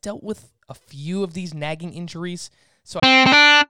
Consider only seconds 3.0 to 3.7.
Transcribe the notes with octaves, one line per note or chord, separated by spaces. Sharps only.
C4
C4
D4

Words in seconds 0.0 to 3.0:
dealt with a few of these nagging injuries. So